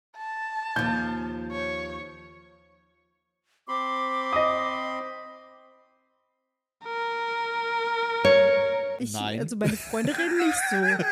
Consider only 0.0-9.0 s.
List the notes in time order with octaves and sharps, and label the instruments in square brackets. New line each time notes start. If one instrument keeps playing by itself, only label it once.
[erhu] A5
[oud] D#2 F3 [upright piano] G6
[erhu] C#5
[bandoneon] C4 B5 C6 [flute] D6
[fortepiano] D#5 D#6
[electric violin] A#4
[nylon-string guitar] C#5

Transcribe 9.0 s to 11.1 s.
Äh, ich, nein. Also meine Freunde reden nicht so.